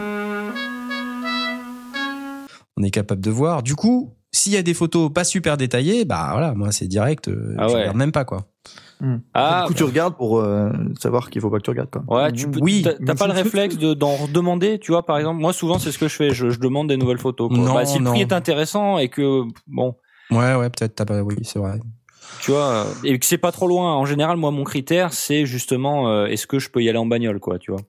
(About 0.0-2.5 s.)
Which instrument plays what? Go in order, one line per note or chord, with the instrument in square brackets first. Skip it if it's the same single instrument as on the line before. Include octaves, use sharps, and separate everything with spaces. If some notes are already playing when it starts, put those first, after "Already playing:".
Already playing: [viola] G#3
[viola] B3 [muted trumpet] C#5
[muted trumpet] C#5
E5
[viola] C#4 [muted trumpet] C#5